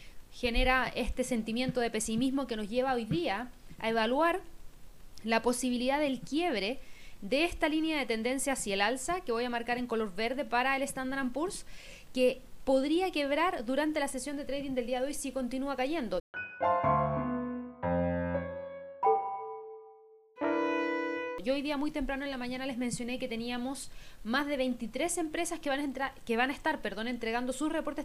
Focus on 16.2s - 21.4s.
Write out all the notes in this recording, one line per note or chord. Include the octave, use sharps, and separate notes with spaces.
F#6 D#7
C5 E5 F5 A5 C6
D2 E5 F5 C6 C#6
B3
F2
C#5
A4 G5 B5
D4 E4 A#4 B4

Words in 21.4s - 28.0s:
Yo hoy día muy temprano en la mañana les mencioné que teníamos más de 23 empresas que van a, que van a estar perdón, entregando sus reportes